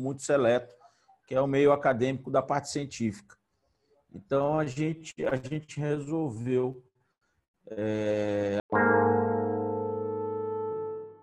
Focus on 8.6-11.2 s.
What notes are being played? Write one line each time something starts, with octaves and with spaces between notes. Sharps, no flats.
G#2 A#3 A4